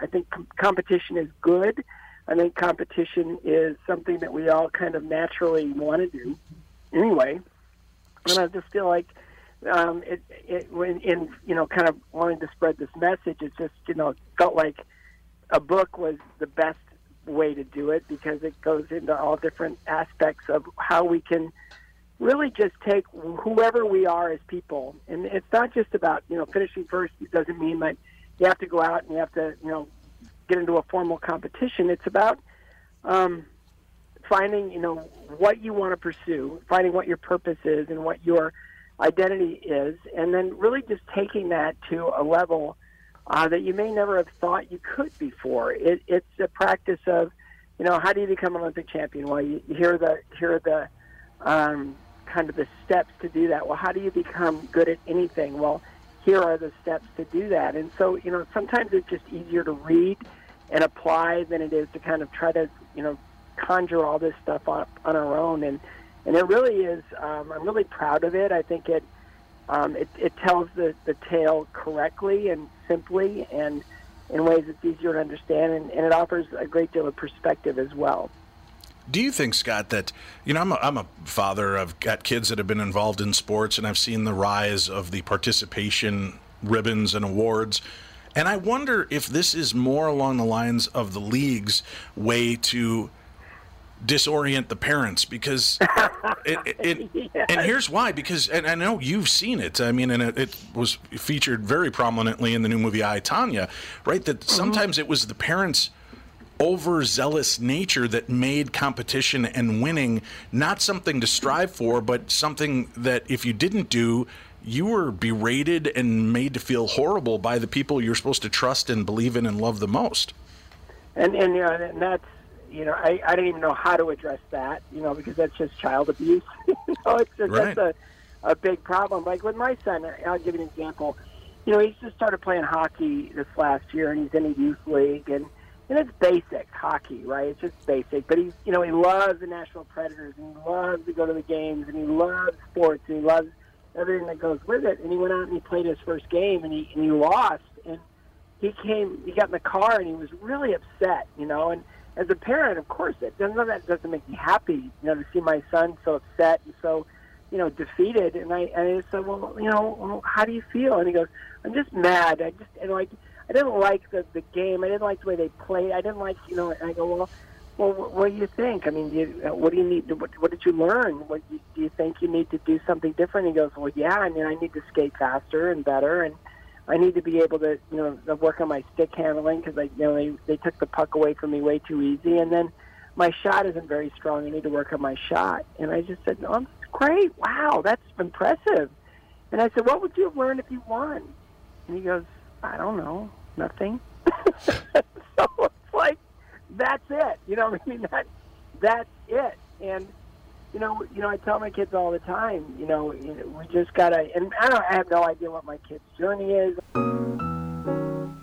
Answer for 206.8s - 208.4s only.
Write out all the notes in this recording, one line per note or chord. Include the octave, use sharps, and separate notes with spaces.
B2 A#3 C#4 D#6
E2 E6
D#3 F#3 C#4